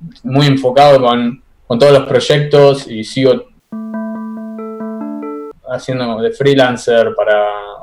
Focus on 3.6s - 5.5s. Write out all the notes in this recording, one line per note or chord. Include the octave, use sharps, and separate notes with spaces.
A3
A3
A3
A3
A4
A3
D4
A4